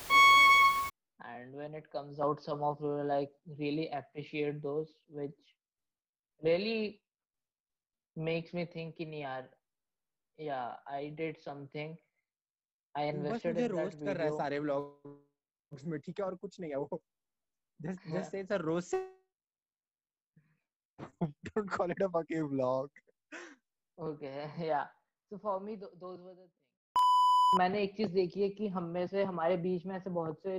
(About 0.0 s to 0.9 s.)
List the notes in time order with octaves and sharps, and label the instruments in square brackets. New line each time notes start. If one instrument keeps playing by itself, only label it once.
[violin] C#6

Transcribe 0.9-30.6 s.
and when it comes out some of you like really appreciate those which really makes me think in yaar yeah I did something I तू बस invested मुझे in that roast कर रहा है video सारे vlogs में ठीक है और कुछ नहीं है वो जस्ट हाँ। Just say it's a roast don't call it a fucking vlog Okay, yeah. So for me, th those were the things. मैंने एक चीज़ देखी है कि हम में से, हमारे बीच में ऐसे बहुत से